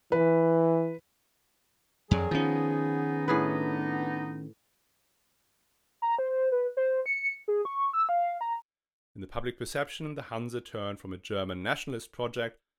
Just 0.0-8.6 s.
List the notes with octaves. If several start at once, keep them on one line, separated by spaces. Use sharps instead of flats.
E3 B4
F2 D3 D#3 F#3 G#4
D#3 F3 B3 C#4 D#4
A2 D4 G#4 B4
A#5
C5
B4
C5
C#7
G#4
C#6
E6
F5
A#5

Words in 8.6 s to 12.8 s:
In the public perception, the Hanse turned from a German nationalist project